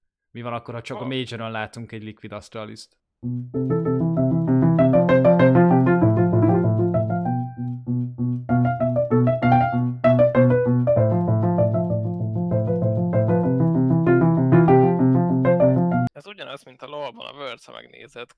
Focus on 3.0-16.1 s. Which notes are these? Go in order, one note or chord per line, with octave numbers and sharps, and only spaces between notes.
B2
C3 A4
E3 A4
C3 A4
E3
C3 E5
E3
C3
E3
C3 E5
F3 D5
C3 C5
F3 D5
C3 C5
F3 F4
C3 G4
F3 F4
A2 E4
F3 F4
A2 F4
E4
F3 G4
F4
A2
F3 F4
A2 E5
F3 F5
B2 G5
B2
B2
B2
B2 F5
F5
B2 E5
D5
B2 A4
E5
B2 F5
G5
F5
B2
B2 E5
D5
B2 C5
B4
B2
D5
A2 C5
F3
A2
F3
A2 D5
F3 E5
A2 D5
F3
A2
F3
A2 C5
F3 B4
A2 C5
F3
A2 C5
F3 B4
C3 B4
E3
C3
E3
C3 F4
E3
C3
E3 F4
C3 G4
F3
C3
F3
C3
F3 C5
C3 D5
F3
B2 F5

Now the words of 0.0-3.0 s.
Mi van akkor, ha csak a Oh. Majoron látunk egy Liquid Astralist?